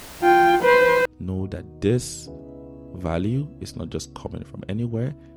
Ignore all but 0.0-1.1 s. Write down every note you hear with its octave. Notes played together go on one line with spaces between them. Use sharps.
F4 G5
B4 C5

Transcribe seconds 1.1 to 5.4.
know that this value is not just coming from anywhere,